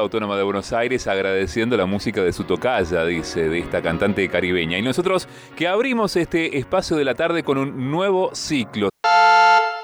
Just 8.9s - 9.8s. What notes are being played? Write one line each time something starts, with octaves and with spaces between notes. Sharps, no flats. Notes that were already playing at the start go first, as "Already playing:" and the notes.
A4 F5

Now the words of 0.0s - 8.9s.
Autónoma de Buenos Aires agradeciendo la música de su tocaya, dice, de esta cantante caribeña. Y nosotros que abrimos este espacio de la tarde con un nuevo ciclo.